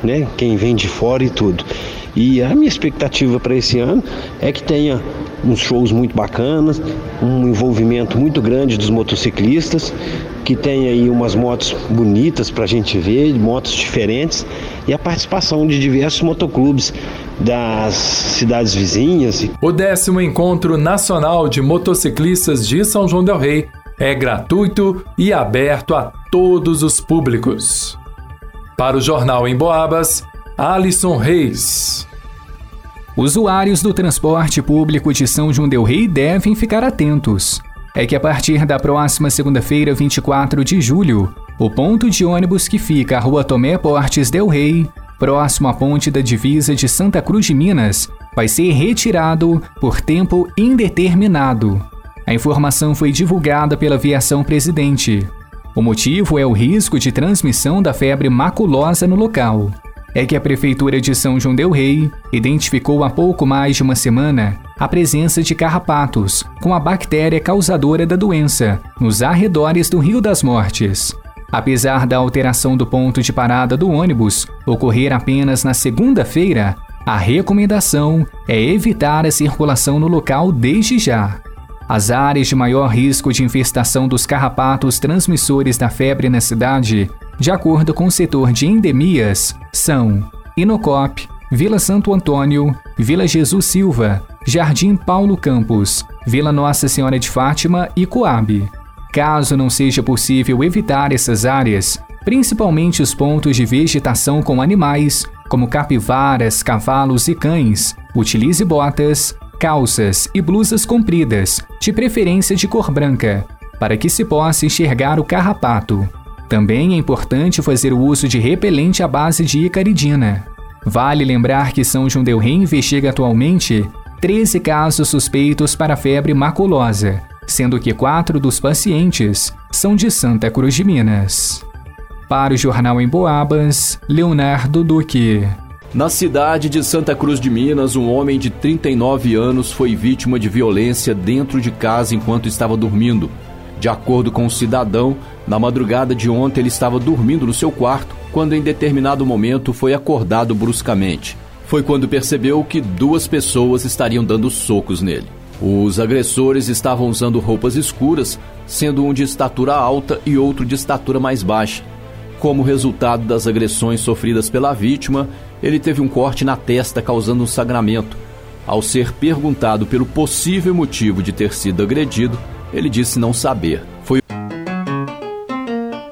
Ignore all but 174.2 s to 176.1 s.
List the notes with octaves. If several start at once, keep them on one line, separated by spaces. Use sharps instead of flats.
G#2
E3
F#3
C#3
D4
G#4
C4
A#3
D4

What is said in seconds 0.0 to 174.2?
né? Quem vem de fora e tudo. E a minha expectativa para esse ano é que tenha uns shows muito bacanas, um envolvimento muito grande dos motociclistas, que tenha aí umas motos bonitas para a gente ver, motos diferentes e a participação de diversos motoclubes das cidades vizinhas. O décimo encontro nacional de motociclistas de São João del Rei é gratuito e aberto a todos os públicos. Para o Jornal em Boabas, Alisson Reis. Usuários do transporte público de São João del Rei devem ficar atentos. É que a partir da próxima segunda-feira, 24 de julho, o ponto de ônibus que fica à Rua Tomé Portes del Rei próximo à ponte da divisa de Santa Cruz de Minas, vai ser retirado por tempo indeterminado. A informação foi divulgada pela Aviação Presidente. O motivo é o risco de transmissão da febre maculosa no local. É que a Prefeitura de São João Del Rei identificou há pouco mais de uma semana a presença de carrapatos com a bactéria causadora da doença nos arredores do Rio das Mortes. Apesar da alteração do ponto de parada do ônibus ocorrer apenas na segunda-feira, a recomendação é evitar a circulação no local desde já. As áreas de maior risco de infestação dos carrapatos transmissores da febre na cidade, de acordo com o setor de endemias, são Inocop, Vila Santo Antônio, Vila Jesus Silva, Jardim Paulo Campos, Vila Nossa Senhora de Fátima e Coab. Caso não seja possível evitar essas áreas, principalmente os pontos de vegetação com animais, como capivaras, cavalos e cães, utilize botas, calças e blusas compridas, de preferência de cor branca, para que se possa enxergar o carrapato. Também é importante fazer o uso de repelente à base de icaridina. Vale lembrar que São João del Rei investiga atualmente 13 casos suspeitos para febre maculosa, sendo que quatro dos pacientes são de Santa Cruz de Minas. Para o Jornal em Boabas, Leonardo Duque. Na cidade de Santa Cruz de Minas, um homem de 39 anos foi vítima de violência dentro de casa enquanto estava dormindo. De acordo com o cidadão, na madrugada de ontem ele estava dormindo no seu quarto quando, em determinado momento, foi acordado bruscamente. Foi quando percebeu que duas pessoas estariam dando socos nele. Os agressores estavam usando roupas escuras, sendo um de estatura alta e outro de estatura mais baixa. Como resultado das agressões sofridas pela vítima, ele teve um corte na testa causando um sangramento. Ao ser perguntado pelo possível motivo de ter sido agredido, ele disse não saber. Foi